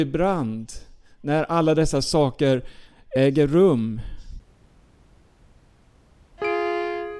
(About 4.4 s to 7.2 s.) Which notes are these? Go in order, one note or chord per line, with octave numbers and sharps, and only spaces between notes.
F4 G#4 D7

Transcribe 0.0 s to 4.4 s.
i brand, när alla dessa saker äger rum,